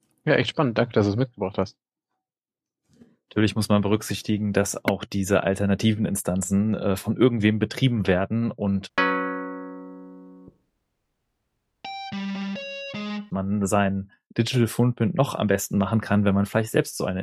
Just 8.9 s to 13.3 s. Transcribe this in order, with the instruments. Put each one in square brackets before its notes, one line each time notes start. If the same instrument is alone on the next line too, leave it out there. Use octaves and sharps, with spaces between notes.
[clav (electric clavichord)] F#3 C#4 B4
[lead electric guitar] G5
G3
G3
C#5
G#3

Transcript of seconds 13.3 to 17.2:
man sein Digital Footprint noch am besten machen kann, wenn man vielleicht selbst so eine